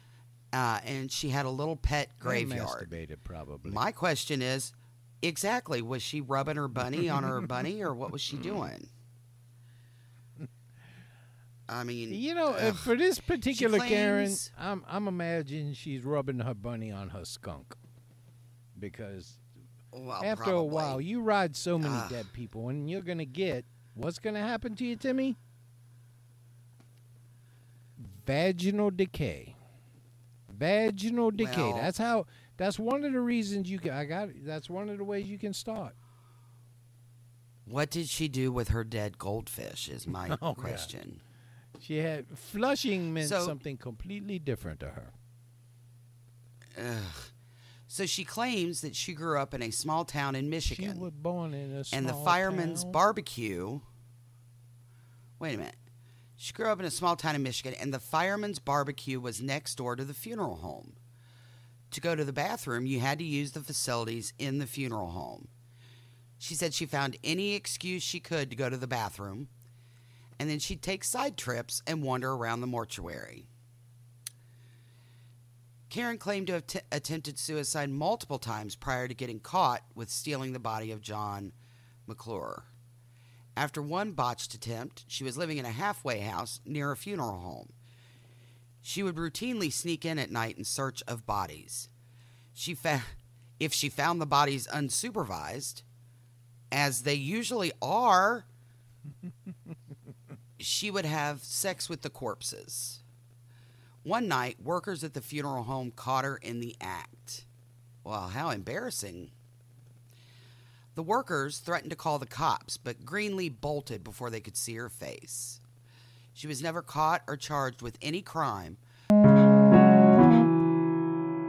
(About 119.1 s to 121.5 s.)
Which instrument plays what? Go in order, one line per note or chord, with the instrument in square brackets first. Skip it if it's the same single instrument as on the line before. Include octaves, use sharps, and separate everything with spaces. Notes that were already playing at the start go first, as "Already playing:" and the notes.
Already playing: [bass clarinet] G#3
[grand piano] C#3
F#3 C#4 F#4 C#5
[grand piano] E3 [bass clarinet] B3
[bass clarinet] A#3